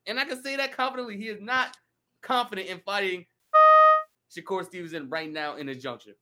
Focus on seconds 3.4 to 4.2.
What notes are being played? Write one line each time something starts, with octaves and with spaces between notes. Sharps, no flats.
D#5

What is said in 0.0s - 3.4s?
And I can say that confidently. He is not confident in fighting